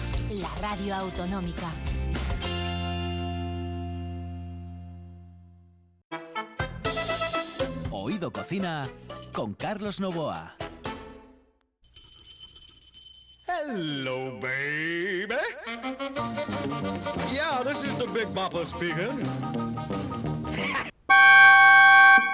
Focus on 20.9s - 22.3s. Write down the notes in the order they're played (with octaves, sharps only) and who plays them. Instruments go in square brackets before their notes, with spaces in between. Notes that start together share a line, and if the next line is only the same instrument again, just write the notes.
[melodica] G5 C#6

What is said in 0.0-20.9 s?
la radio autonómica. Oído Cocina con Carlos Novoa. Hello, baby. Yeah, this is the Big Bopper speaking.